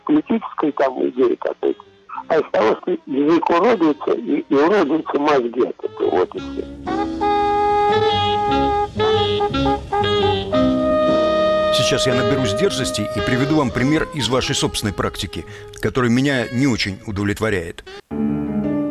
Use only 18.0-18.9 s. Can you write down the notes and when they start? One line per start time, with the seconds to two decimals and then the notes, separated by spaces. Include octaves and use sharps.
18.11 D2
18.29 D3
18.47 G#3
18.64 D4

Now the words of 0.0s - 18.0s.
политической там идеи какой-то, а из того, что язык уродуется, и, и уродуются мозги от этого. Вот и все. Сейчас я наберусь дерзости и приведу вам пример из вашей собственной практики, который меня не очень удовлетворяет.